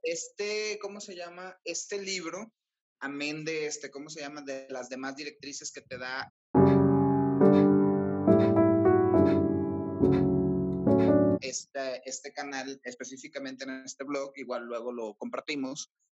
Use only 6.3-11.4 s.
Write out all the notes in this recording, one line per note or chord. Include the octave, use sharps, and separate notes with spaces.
F#2 C#3 G3
G2 D3 G3
A2 G3 E4
E4
F#4
F#2 D3 G3 E4
D2 C#3 F#3
A2 F#3 C#4
D4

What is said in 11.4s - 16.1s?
este, este canal, específicamente en este blog, igual luego lo compartimos,